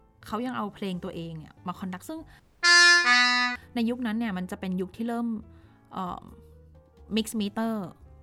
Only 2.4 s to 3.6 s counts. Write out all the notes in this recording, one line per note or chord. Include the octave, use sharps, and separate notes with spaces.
F4
B3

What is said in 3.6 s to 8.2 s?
ในยุคนั้นเนี่ยมันจะเป็นยุคที่เริ่มเอ่อ mixed meter